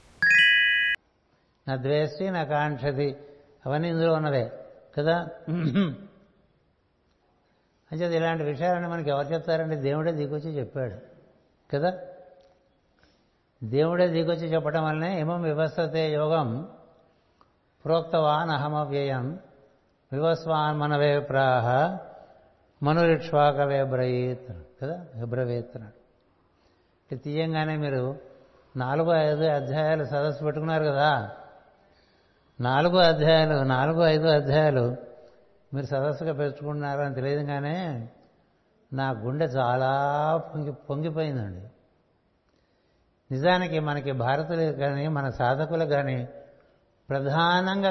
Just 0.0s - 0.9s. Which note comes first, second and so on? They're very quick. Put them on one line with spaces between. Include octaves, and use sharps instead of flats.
G#6 A#6 D#7 B6 F#7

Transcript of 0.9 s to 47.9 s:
నా ద్వేష్టి నా కాంక్షతి అవన్నీ ఇందులో ఉన్నదే కదా? అంచేది ఇలాంటి విషయాలన్నీ మనకి ఎవరు చెప్తారంటే దేవుడే దిగొచ్చి చెప్పాడు. కదా? దేవుడే దిగొచ్చి చెప్పడం వల్లనే ఇమం వివస్వతే యోగం ప్రోక్తవాన్ అహమవ్యయం వివస్వాన్ మనవే ప్రాహ మనురిక్ష్వాకవే బ్రయీత్ కదా? బ్రవేత్ అన్నాడు. ఇట్లా తీయంగానే మీరు నాలుగు ఐదు అధ్యాయాలు సదస్సు పెట్టుకున్నారు కదా? నాలుగు అధ్యాయాలు నాలుగు ఐదు అధ్యాయాలు మీరు సదస్సుగా పెంచుకుంటున్నారు అని తెలియదు కానీ నా గుండె చాలా పొంగి పొంగిపోయిందండి. నిజానికి మనకి భారతులకు కానీ మన సాధకులకు కానీ ప్రధానంగా